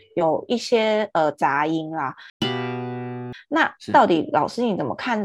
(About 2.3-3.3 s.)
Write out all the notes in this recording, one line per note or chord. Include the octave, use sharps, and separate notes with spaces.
B2 G4 F5 B5